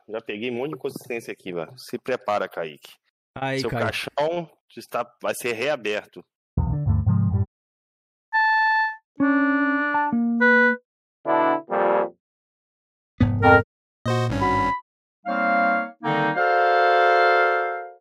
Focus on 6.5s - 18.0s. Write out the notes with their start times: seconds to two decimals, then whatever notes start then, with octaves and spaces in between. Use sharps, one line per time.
6.58 D#1 B1 E2
6.73 D3
6.86 D2 G2 D3 A3
7.06 G#2 C3 F3 G#3
7.30 F#2 A2 G3
8.34 A5
9.20 C#4 D4
9.94 A5
10.12 A#3
10.41 B4
11.25 B2 D3 D4 E4
11.69 F2 A#2 G3
13.20 F1 G#2 B3
13.42 F2 A#4
14.06 A#2 F#4 C5 D#5
14.30 G#1 G2 C#4
14.42 F#4 B5
15.26 G3 A#3 C4 D#4 C#5 F5
16.03 D3 D#3 G3 A#3 C4 D#4
16.35 F#4 A4 A#4 C5 D5 F5